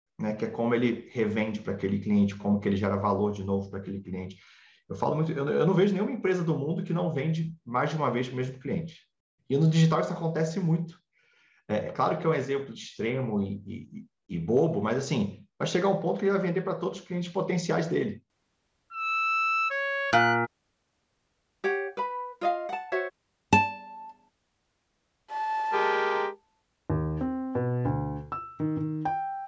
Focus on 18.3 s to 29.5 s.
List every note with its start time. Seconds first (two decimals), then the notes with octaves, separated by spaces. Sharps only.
18.93 E6
19.71 C#5
20.13 A#2 F#6
21.64 G4 C#5 F#5
21.97 B4 B5
22.41 F4 D#5 F5
22.69 F#5 A5
22.92 F#4 C5 C#5 E5
23.53 A5
25.32 A5
25.73 G#3 G4 A#4
26.90 D#2
27.21 C4
27.55 B2
27.85 D2
28.32 E6
28.60 D#3
28.77 D#3
29.05 G5